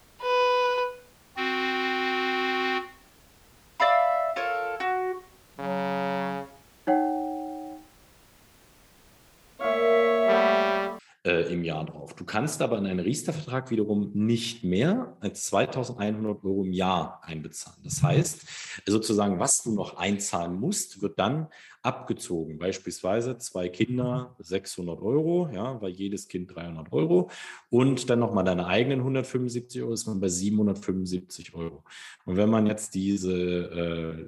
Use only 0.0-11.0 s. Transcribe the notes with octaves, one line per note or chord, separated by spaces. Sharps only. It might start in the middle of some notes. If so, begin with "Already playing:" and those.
B4
C4 F#4
D5 E5 F5 B5
F4 A4 A#4 C#5
F#4
C#3 F#3
D#4 C#5 F#5 G5
A#2 C#5 E5 F5
G3 A3 B3 G4